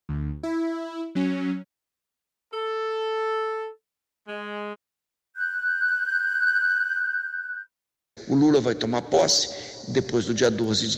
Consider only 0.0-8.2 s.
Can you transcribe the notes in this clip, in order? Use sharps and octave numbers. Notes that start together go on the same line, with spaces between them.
D2
E4
F#3 C#4
A4
G#3
F#6 G6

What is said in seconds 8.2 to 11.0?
O Lula vai tomar posse depois do dia 12 de